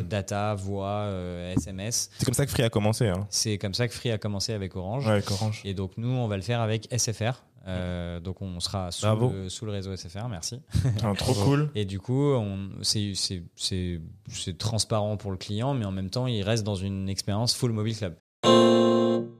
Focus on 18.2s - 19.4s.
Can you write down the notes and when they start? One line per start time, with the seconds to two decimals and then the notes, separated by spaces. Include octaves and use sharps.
18.44 A#2 A3 C4